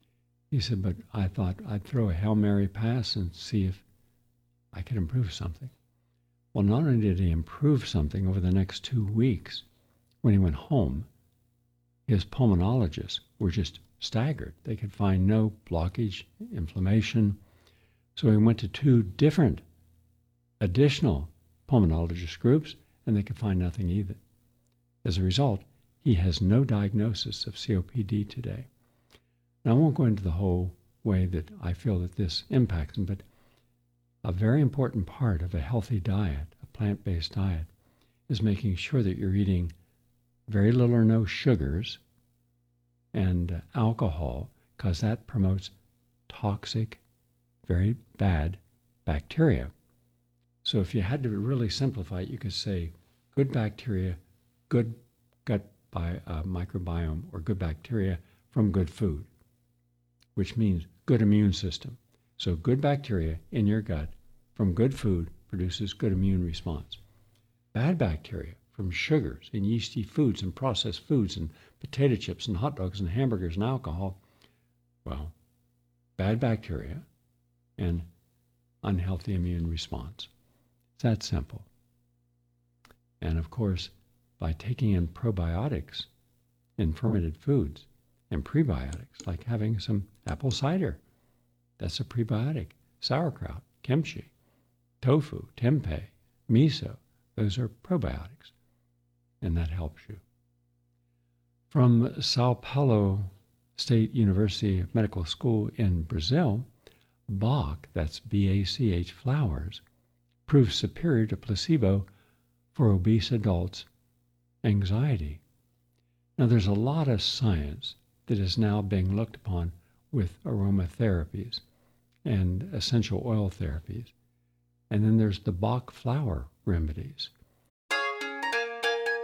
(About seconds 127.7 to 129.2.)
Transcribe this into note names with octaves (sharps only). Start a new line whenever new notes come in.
G#4 C#5 F5
C#4
A#5
A#3 F5 G#5
A#3 F5 G#5
G#5